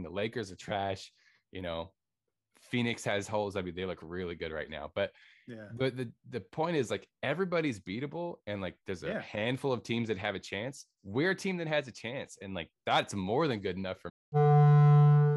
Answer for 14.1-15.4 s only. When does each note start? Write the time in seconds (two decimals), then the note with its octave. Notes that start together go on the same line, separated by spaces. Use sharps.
14.34 D3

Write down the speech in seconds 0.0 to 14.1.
The Lakers are trash. You know, Phoenix has holes. I mean, they look really good right now. But yeah. But the the point is like everybody's beatable, and like there's a yeah. handful of teams that have a chance. We're a team that has a chance, and like that's more than good enough for